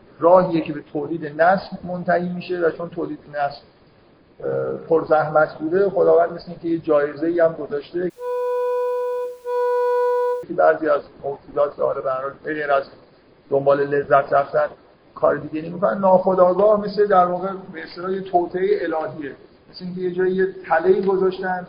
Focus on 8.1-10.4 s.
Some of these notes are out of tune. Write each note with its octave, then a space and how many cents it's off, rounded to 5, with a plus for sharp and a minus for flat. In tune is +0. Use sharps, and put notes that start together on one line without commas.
B4 +0
B4 -10